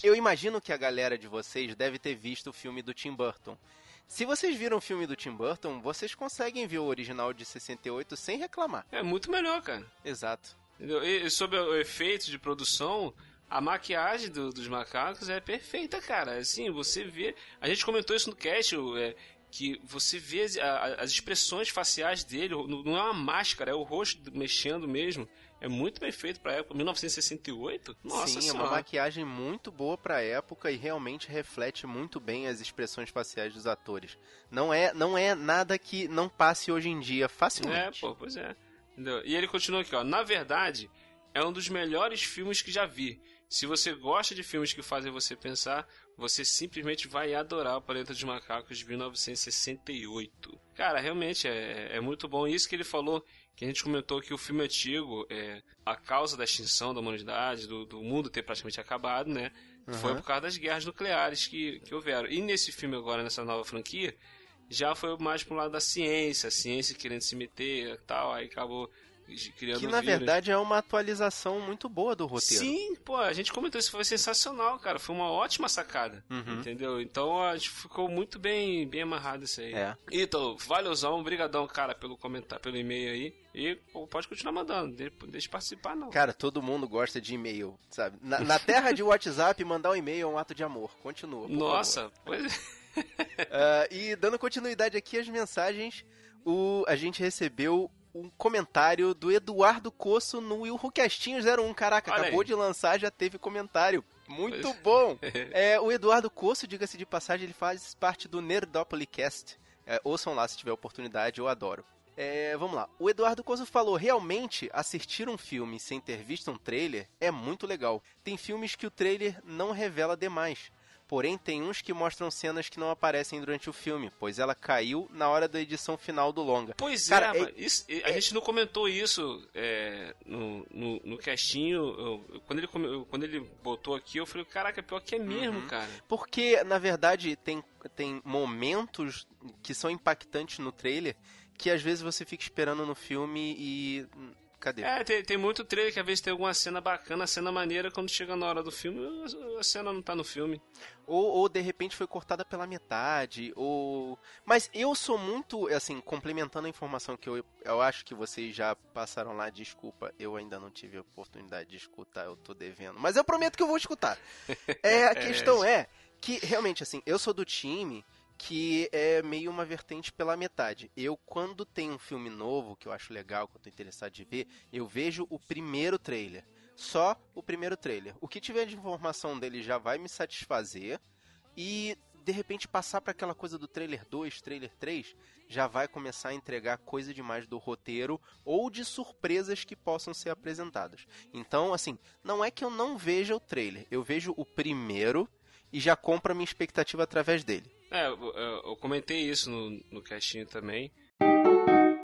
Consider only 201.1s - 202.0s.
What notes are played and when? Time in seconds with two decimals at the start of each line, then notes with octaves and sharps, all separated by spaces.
201.21 D#4 G4
201.44 F#4 A4
201.67 D#4 F#4